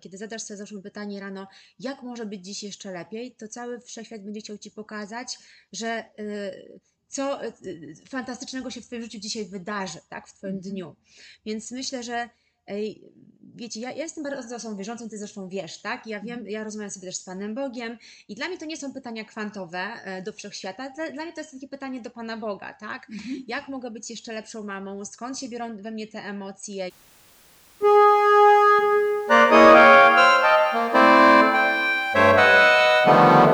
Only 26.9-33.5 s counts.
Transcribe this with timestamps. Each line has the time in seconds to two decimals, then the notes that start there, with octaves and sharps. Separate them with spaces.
27.83 G#4
29.30 A#3 C5 D5 A#5 F#6
29.51 A#3 E4 G#4 C#5 D#5 D#6
29.74 C#5 F5 G5
30.17 C5 E6 F6
30.43 D#5 G5 A5
30.73 A#3
30.94 A3 C4 E4 C5 D5
31.54 G5
32.15 G2 A3 C5 C#5 E5
32.37 B4 D#5 F#5 E6
33.06 D3 D#3 F3 G3 A3 B3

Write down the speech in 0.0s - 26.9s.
Kiedy zadasz sobie zawsze pytanie rano, jak może być dziś jeszcze lepiej, to cały wszechświat będzie chciał Ci pokazać, że yy, co y, fantastycznego się w Twoim życiu dzisiaj wydarzy, tak, w Twoim mhm. dniu. Więc myślę, że wiecie, ja, ja jestem bardzo osobą wierzącą, ty zresztą wiesz, tak? Ja wiem, ja rozmawiam sobie też z Panem Bogiem i dla mnie to nie są pytania kwantowe e, do wszechświata, dla, dla mnie to jest takie pytanie do Pana Boga, tak? Mhm. Jak mogę być jeszcze lepszą mamą? Skąd się biorą we mnie te emocje?